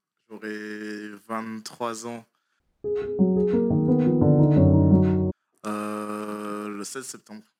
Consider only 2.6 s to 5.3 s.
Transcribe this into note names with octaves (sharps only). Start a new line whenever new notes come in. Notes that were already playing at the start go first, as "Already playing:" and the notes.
G#4
G#4
F#3
G#4
A#3
D#3
B3
F3
D3
D#4
F#2
D#4
F#3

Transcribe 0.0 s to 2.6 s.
J'aurai 23 ans